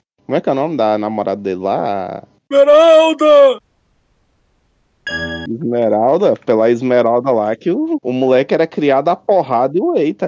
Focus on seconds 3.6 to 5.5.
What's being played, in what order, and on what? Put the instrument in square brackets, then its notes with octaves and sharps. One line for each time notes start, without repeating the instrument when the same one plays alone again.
[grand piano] E2 D5 F7 [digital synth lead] G#6